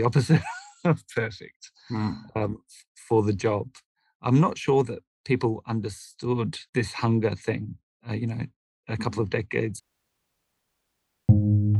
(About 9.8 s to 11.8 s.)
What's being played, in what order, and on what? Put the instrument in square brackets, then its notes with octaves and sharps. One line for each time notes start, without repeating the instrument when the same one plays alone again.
[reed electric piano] G#2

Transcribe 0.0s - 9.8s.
opposite of perfect mm. um, for the job. I'm not sure that people understood this hunger thing. Uh, you know, a couple of decades